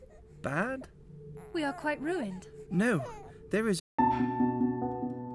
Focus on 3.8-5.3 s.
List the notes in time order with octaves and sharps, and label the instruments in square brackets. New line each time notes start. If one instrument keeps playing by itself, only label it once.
[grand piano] B2 A5
B2
B2
B2
B3
B2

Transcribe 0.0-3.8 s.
Bad? We are quite ruined. No, there is